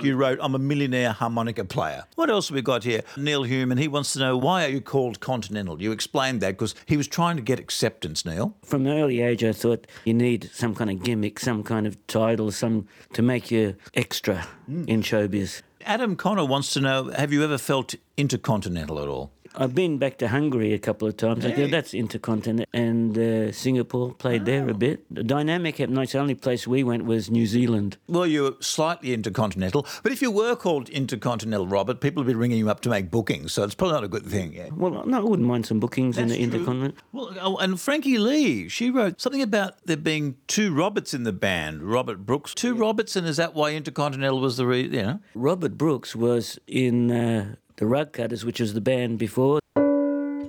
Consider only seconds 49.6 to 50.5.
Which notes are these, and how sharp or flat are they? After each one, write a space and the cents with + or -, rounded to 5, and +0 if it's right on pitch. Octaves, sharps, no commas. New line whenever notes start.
D4 -45 B4 +0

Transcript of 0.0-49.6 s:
You wrote, I'm a millionaire harmonica player. What else have we got here? Neil Hume, and he wants to know, Why are you called Continental? You explained that because he was trying to get acceptance, Neil. From an early age, I thought you need some kind of gimmick, some kind of title, some to make you extra in showbiz. Adam Connor wants to know, Have you ever felt intercontinental at all? I've been back to Hungary a couple of times. Like, that's intercontinental. And uh, Singapore, played there a bit. The Dynamic Hepnotics, the only place we went was New Zealand. Well, you're slightly intercontinental, but if you were called intercontinental, Robert, people would be ringing you up to make bookings, so it's probably not a good thing. Yeah. Well, no, I wouldn't mind some bookings in the intercontinent. Well, oh, and Frankie Lee, she wrote something about there being two Roberts in the band. Robert Brooks, two Roberts, and is that why Intercontinental was the reason? You know, Robert Brooks was in uh, the Rug Cutters, which was the band before